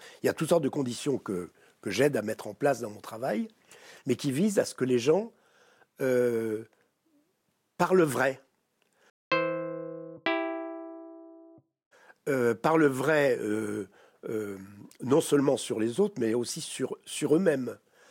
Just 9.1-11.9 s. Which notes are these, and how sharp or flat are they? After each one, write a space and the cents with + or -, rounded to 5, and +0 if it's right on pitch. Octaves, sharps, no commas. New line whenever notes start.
E3 -20 C5 +0
E4 +0 G4 +0